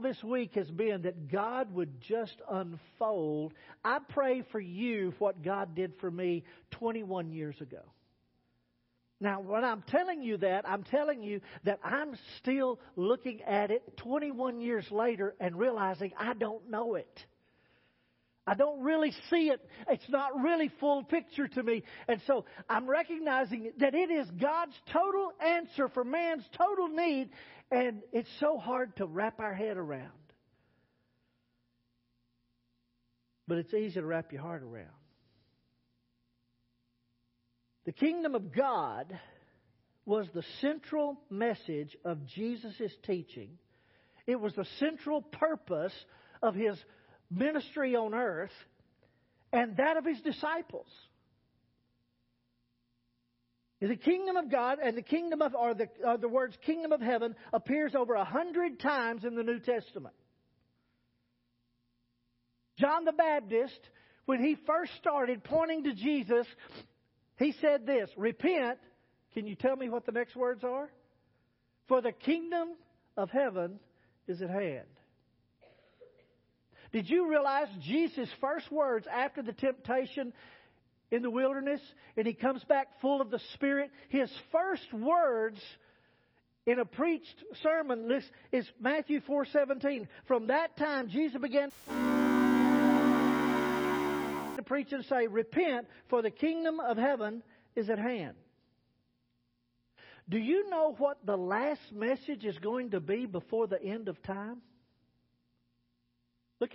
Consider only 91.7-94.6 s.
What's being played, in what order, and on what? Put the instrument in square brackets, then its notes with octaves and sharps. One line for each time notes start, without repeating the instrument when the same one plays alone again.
[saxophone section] D2 [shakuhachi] B3 [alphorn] D4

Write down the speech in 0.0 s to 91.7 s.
this week has been that God would just unfold. I pray for you what God did for me 21 years ago. Now, when I'm telling you that, I'm telling you that I'm still looking at it 21 years later and realizing I don't know it. I don't really see it. It's not really full picture to me. And so I'm recognizing that it is God's total answer for man's total need, and it's so hard to wrap our head around. But it's easy to wrap your heart around. The kingdom of God was the central message of Jesus' teaching. It was the central purpose of his ministry on earth and that of his disciples. The kingdom of God and the kingdom of, or the, or the words kingdom of heaven appears over a hundred times in the New Testament. John the Baptist, when he first started pointing to Jesus, he said this, repent. Can you tell me what the next words are? For the kingdom of heaven is at hand. Did you realize Jesus' first words after the temptation in the wilderness and he comes back full of the Spirit? His first words in a preached sermon is Matthew 4:17. From that time Jesus began